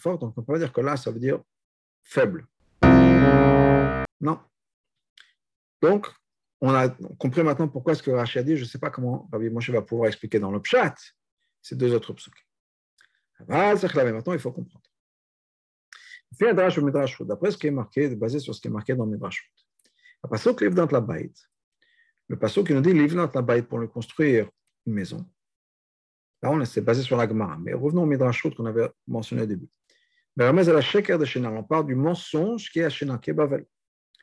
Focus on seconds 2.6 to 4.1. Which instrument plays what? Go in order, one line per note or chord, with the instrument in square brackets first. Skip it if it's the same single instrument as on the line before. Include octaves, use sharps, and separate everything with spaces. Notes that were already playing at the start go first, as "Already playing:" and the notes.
[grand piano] C2 [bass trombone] F3
[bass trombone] C#3